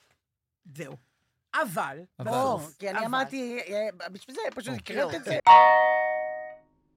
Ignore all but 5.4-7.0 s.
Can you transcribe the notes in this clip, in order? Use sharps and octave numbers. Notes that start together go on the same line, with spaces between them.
D#5 F#5 A#5 C#6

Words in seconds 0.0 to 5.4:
זהו. אבל. או, בסוף, כי אני אמרתי, אה, בשביל זה, פשוט הקראת את זה.